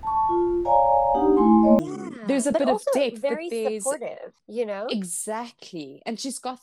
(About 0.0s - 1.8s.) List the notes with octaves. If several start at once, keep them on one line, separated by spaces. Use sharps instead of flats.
A5 C#6
F4
C#5 D5 F5 G#5 A#5
B3 D4 D#4 G4 F#5
A3 E4 G#5 C6
A3 A#3 C#5 D#5